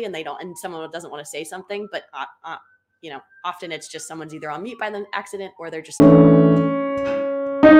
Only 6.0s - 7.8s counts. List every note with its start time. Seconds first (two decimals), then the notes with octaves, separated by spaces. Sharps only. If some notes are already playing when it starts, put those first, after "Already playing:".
Already playing: E3 A3 C#4 D4
7.63 D#4